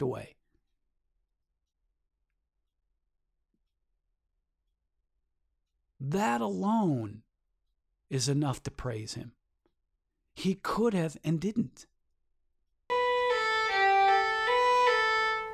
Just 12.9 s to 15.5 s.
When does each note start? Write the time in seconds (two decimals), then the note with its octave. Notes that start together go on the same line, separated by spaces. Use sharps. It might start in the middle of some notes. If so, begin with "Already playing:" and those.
Already playing: B4
13.30 A4
13.70 G4
14.09 A4
14.48 B4
14.87 A4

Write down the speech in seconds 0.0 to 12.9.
away. That alone is enough to praise him. He could have and didn't.